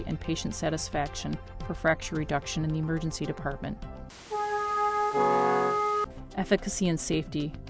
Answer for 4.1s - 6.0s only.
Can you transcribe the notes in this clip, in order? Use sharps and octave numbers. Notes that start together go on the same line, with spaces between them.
G#4
C#3 F#3 B3 G#4